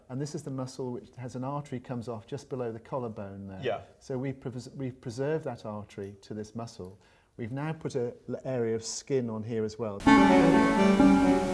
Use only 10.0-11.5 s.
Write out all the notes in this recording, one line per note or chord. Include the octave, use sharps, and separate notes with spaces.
A3 C#4
G3
F#3
E3
A3
G3
G3 C#4
F#3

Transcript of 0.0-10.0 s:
And this is the muscle which has an artery comes off just below the collarbone there. Yeah. So we've, pres- we've preserved that artery to this muscle. We've now put a l- area of skin on here as well.